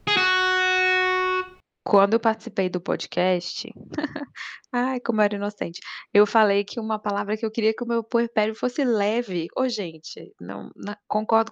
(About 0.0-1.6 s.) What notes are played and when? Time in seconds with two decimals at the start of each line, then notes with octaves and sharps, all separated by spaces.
0.08 G#4
0.17 F#4